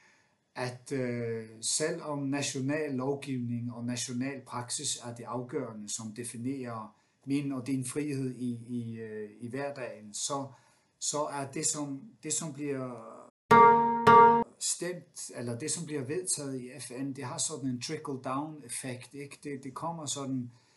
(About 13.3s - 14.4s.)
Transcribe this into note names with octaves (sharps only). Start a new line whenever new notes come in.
A#3
A#3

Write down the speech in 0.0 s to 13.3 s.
at øh, selvom national lovgivning og national praksis er det afgørende, som definerer min og din frihed i, i, øh, i hverdagen, så, så er det som, det, som bliver